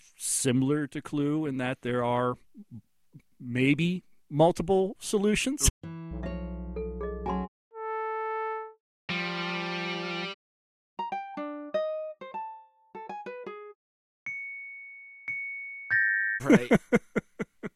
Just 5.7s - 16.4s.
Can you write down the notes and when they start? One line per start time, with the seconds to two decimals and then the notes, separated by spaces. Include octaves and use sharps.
5.83 E3
6.11 B1
6.23 F3 C#5 E5
6.76 A4
7.01 G#4 D#5
7.26 F#3 C#4 F#4 G#5 A5 C6
7.73 A4
9.10 F3 G3
10.99 A#5
11.12 G5
11.37 D4
11.74 D#5
12.21 C5
12.34 A5
12.95 A4
13.09 G#5
13.26 B4
13.46 G#4
14.26 C#7
15.28 C#7
15.91 G6 A6 A#6